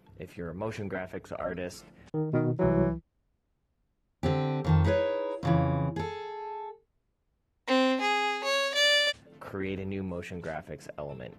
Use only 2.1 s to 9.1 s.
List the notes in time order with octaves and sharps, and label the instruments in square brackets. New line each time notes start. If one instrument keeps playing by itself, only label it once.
[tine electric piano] D#3
[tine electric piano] B2 [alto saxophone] D#3
[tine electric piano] C2 F#3 [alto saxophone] E3
[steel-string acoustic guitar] D3 C4 G4
F2 D#3 A5
D#4 E4 G#4 B4 C#5
F2 C#3 E3
G#4 A4
[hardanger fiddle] C4
G#4
C#5
D5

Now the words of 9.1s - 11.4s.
create a new motion graphics element.